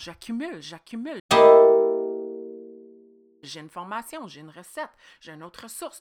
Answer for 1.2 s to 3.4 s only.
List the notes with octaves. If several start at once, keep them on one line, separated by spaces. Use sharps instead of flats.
A#3 E4 G4 A4 D#5 A5